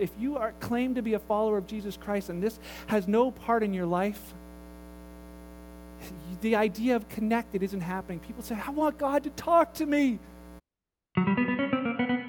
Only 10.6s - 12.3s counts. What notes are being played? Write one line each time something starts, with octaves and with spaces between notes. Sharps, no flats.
F#3
G3
B3
B3
C#4
C4
A#3
B3
B3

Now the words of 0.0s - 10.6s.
If you are claim to be a follower of Jesus Christ and this has no part in your life, the idea of connected isn't happening. People say, I want God to talk to me.